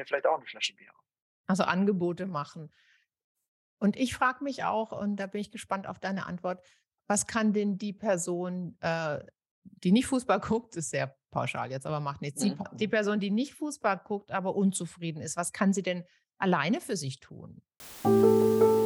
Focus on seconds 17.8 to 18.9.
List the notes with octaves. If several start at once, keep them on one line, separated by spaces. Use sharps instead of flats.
A2 G4
A4
A4
A4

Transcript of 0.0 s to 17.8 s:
mir vielleicht auch eine Flasche Bier. Also Angebote machen. Und ich frage mich auch, und da bin ich gespannt auf deine Antwort, was kann denn die Person, äh, die nicht Fußball guckt, ist sehr pauschal jetzt, aber macht nichts. Die, mhm. die, Person, die nicht Fußball guckt, aber unzufrieden ist, was kann sie denn alleine für sich tun?